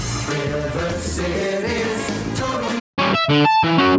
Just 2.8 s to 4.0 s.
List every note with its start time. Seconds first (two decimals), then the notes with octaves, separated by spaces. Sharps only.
2.99 G3 C#4
3.15 E5
3.30 D3
3.46 A5
3.64 E3
3.78 C#4 F#4